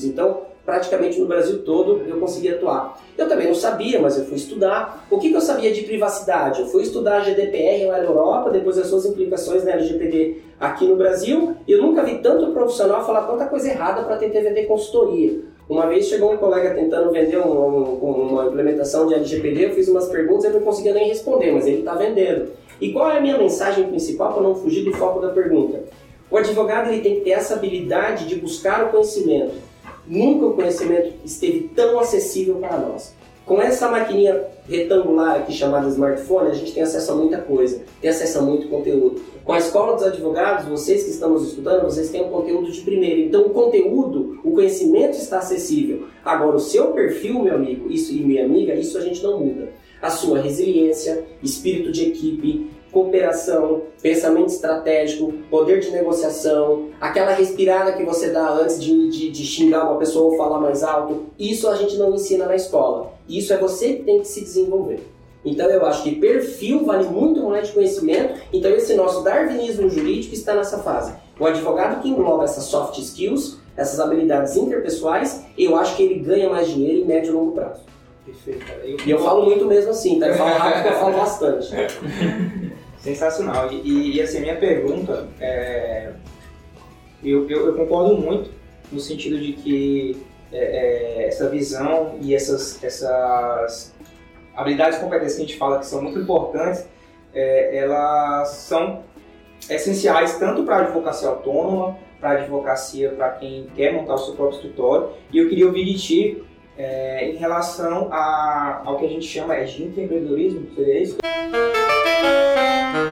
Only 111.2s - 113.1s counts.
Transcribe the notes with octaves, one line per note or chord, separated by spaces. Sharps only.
E4
A#3
A4
D5
E4
C#4
C4
D#3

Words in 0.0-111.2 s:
Então, praticamente no Brasil todo eu consegui atuar. Eu também não sabia, mas eu fui estudar. O que, que eu sabia de privacidade? Eu fui estudar a GDPR lá na Europa, depois as suas implicações na LGPD aqui no Brasil, e eu nunca vi tanto profissional falar tanta coisa errada para tentar vender consultoria. Uma vez chegou um colega tentando vender um, um, uma implementação de LGPD, eu fiz umas perguntas e ele não conseguia nem responder, mas ele está vendendo. E qual é a minha mensagem principal para não fugir do foco da pergunta? O advogado ele tem que ter essa habilidade de buscar o conhecimento Nunca o conhecimento esteve tão acessível para nós. Com essa maquininha retangular aqui chamada smartphone, a gente tem acesso a muita coisa, tem acesso a muito conteúdo. Com a Escola dos Advogados, vocês que estão nos estudando, vocês têm um conteúdo de primeiro. Então, o conteúdo, o conhecimento está acessível. Agora, o seu perfil, meu amigo, isso e minha amiga, isso a gente não muda. A sua resiliência, espírito de equipe, cooperação, pensamento estratégico, poder de negociação, aquela respirada que você dá antes de, de, de, xingar uma pessoa ou falar mais alto, isso a gente não ensina na escola. Isso é você que tem que se desenvolver. Então eu acho que perfil vale muito mais de conhecimento. Então esse nosso darwinismo jurídico está nessa fase. O advogado que engloba essas soft skills, essas habilidades interpessoais, eu acho que ele ganha mais dinheiro em médio e longo prazo. Perfeito. Eu... E eu falo muito mesmo assim, tá? Eu falo rápido, eu falo bastante. Sensacional. E, e, assim, minha pergunta é. Eu, eu, eu, concordo muito no sentido de que é, é, essa visão e essas, essas habilidades e competências que a gente fala que são muito importantes, é, elas são essenciais tanto para a advocacia autônoma, para a advocacia para quem quer montar o seu próprio escritório. E eu queria ouvir de ti é, em relação a, ao que a gente chama é de empreendedorismo, seria isso?